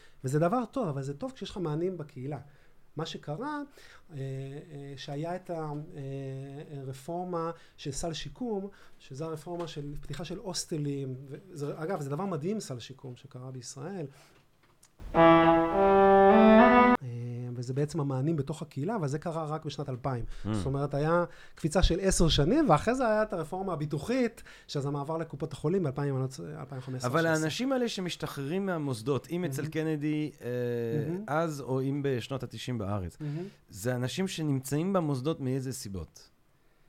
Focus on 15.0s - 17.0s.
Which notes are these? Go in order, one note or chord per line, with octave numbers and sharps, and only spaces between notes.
E3
G3
A3
B3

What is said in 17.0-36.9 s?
וזה בעצם המענים בתוך הקהילה, אבל זה קרה רק בשנת 2000. Mm. זאת אומרת, היה קפיצה של עשר שנים, ואחרי זה היה את הרפורמה הביטוחית, שזה המעבר לקופות החולים ב-2015. אבל האנשים האלה שמשתחררים מהמוסדות, אם אצל מהמם. קנדי אה, מהמם. אז, או אם בשנות ה-90 בארץ, זה אנשים שנמצאים במוסדות מאיזה סיבות?